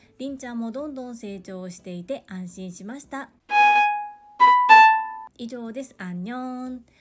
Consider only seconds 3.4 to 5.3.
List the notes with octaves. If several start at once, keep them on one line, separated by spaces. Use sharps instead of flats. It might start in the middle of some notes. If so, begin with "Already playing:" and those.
G#5
B5
A5